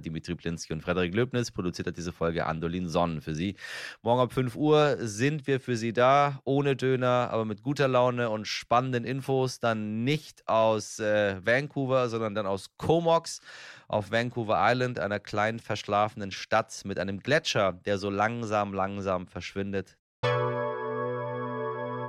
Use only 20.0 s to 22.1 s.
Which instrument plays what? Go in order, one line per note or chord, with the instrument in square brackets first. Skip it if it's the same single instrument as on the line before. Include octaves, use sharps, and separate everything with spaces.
[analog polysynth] B2 A4 B4 D5 C#6 G#6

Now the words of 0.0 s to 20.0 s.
Dimitri Plinski und Frederik Löbnitz. Produziert hat diese Folge Andolin Sonnen für Sie. Morgen ab 5 Uhr sind wir für Sie da, ohne Döner, aber mit guter Laune und spannenden Infos. Dann nicht aus äh, Vancouver, sondern dann aus Comox auf Vancouver Island, einer kleinen verschlafenen Stadt mit einem Gletscher, der so langsam, langsam verschwindet.